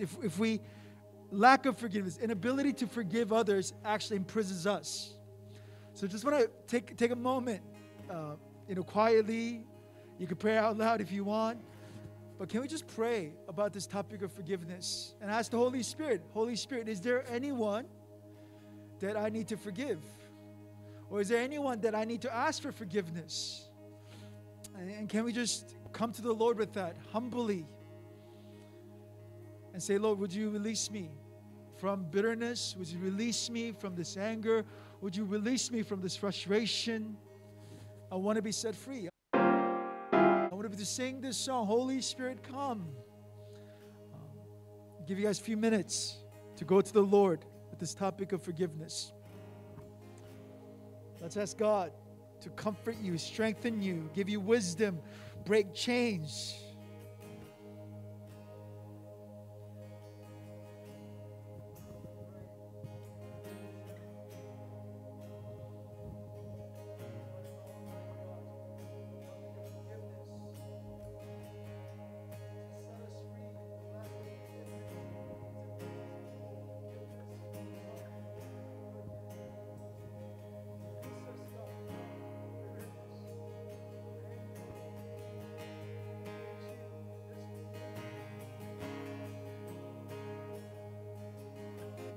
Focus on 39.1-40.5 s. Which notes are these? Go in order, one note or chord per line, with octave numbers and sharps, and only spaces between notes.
G3 A#3 C#4 F4 G4 C5
G3 E4 F4 G#4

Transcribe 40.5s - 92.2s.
I want to be to sing this song, Holy Spirit, come give you guys a few minutes to go to the Lord with this topic of forgiveness. Let's ask God to comfort you, strengthen you, give you wisdom, break chains.